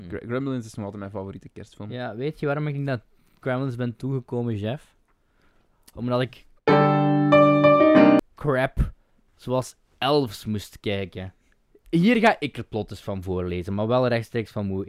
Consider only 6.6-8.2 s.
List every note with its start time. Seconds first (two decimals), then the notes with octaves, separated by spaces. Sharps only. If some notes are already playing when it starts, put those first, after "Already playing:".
6.68 D3 G3 D4 A4
7.32 D5
7.64 D5
7.80 D#4
7.95 C3 G3 A#3 D4 D#4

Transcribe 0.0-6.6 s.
Gre- Gremlins is nog altijd mijn favoriete kerstfilm. Ja, weet je waarom ik naar Gremlins ben toegekomen, Jeff? Omdat ik